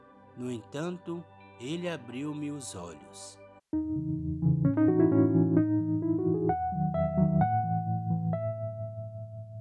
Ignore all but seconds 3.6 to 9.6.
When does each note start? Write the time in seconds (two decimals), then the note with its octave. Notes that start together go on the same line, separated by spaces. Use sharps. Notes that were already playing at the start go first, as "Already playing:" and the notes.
3.73 E2 D#4
3.96 C#3 E3
4.19 E2
4.42 C#3 E3
4.65 A2 C#4
4.77 D#4
4.88 E3 F#4
5.00 E4
5.11 A2 C#4
5.34 E3
5.56 A2 D#4
5.80 E3
6.02 A2 E4
6.18 F#4
6.25 E3
6.34 G#4
6.49 E2 F#5
6.72 D#3 F#3
6.94 E2 E5
7.18 D#3 F#3
7.41 A2 F#5
7.63 E3
7.87 A2
8.10 E3
8.33 A2 E5